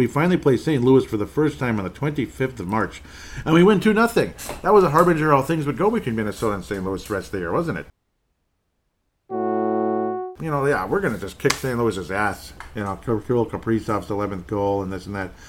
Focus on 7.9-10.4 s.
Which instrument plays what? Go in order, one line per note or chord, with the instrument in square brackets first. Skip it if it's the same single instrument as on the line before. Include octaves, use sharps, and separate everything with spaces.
[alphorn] A2 [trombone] F#4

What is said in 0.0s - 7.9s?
We finally play St. Louis for the first time on the 25th of March, and we win two nothing. That was a harbinger of how things would go between Minnesota and St. Louis the rest of the year, wasn't it?